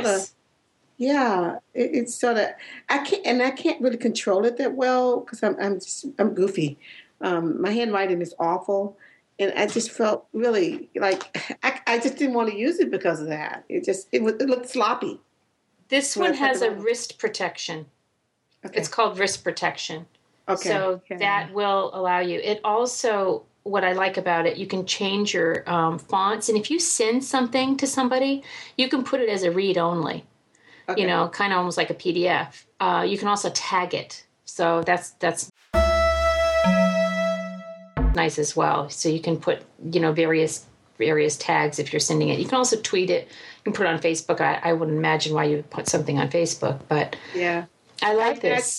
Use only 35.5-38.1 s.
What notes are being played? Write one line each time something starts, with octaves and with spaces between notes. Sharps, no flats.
C#2 E5
F#3
G#1